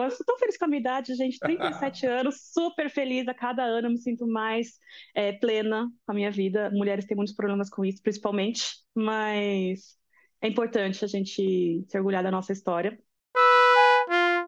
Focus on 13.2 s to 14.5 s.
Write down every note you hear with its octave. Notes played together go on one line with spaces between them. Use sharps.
B4 E6
G#5
F4 C6